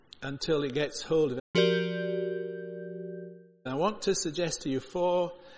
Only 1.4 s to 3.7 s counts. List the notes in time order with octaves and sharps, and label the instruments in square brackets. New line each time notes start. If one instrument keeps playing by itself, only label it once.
[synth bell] F3 F#4 G4 A#4 D5 G6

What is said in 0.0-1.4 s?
until he gets hold of it.